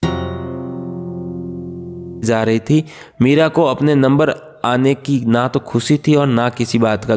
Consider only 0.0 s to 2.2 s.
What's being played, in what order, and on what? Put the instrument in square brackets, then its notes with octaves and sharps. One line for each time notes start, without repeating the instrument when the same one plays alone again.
[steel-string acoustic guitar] F2 C3 F3 F#3 A#5